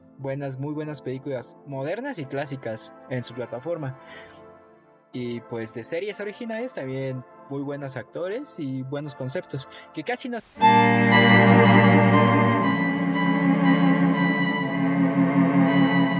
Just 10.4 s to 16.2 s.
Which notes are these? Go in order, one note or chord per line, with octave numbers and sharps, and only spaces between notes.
A#2 G3 A#3 D4 A5
B5
B5
C6
D3 F3 G#3 C#4 B5
B5
B5
B5
C#3 F3 A3
B5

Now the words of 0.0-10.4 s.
buenas, muy buenas películas modernas y clásicas en su plataforma. Y pues de series originales también muy buenos actores y buenos conceptos que casi no